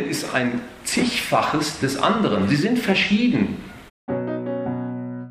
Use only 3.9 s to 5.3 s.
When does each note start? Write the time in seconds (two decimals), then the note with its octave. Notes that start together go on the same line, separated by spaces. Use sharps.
4.08 B2 F#3 B3 C#4
4.27 D#4
4.46 C#4
4.66 B2 F#3 B3